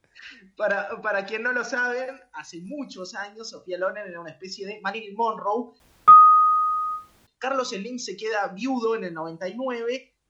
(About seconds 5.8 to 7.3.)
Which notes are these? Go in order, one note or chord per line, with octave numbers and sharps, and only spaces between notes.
D#6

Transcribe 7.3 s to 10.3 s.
Carlos Slim se queda viudo en el 99